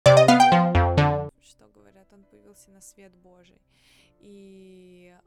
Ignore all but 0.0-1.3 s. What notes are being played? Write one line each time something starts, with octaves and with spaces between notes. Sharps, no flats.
C3 D5
D#5
B3 F5
G5
F3
F2
D3